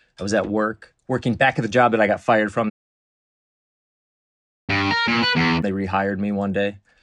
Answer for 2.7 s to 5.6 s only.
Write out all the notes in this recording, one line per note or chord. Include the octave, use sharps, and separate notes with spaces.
G2
A#4
A#2
B4
E2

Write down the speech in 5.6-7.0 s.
They rehired me one day.